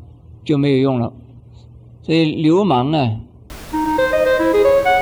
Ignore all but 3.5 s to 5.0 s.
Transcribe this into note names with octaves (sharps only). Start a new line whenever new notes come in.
D#4
D#4
C5
D#5
C5
E4
G#4
C#5
F#5